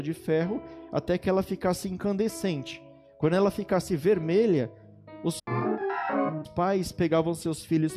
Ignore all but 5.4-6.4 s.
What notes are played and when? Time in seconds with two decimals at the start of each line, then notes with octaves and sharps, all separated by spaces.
5.47 B2 G#3 F4 A5 C6 D6
5.61 A3 D#4 F4 F#4 G#4 A4
5.78 G4 G#5
5.90 F5 G5 G#5 A#5 B5 E6
6.09 G#3 C#4 C5 C#5 D#5 F#5
6.25 D#3